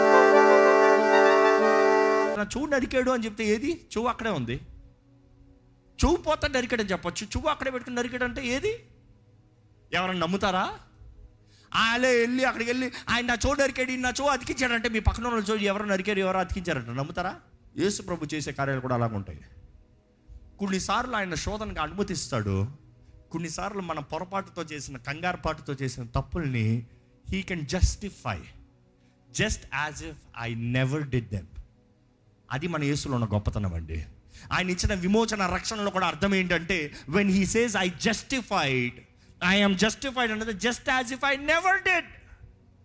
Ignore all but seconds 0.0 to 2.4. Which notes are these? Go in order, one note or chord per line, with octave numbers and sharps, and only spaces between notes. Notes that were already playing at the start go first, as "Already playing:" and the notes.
Already playing: A3 D4 G4
C5
A3 D4 G4 D5
C5
C5
D5
A3 D4 G4 G5
A#5
A5
A#5
A5
A3 D4 G4 D#5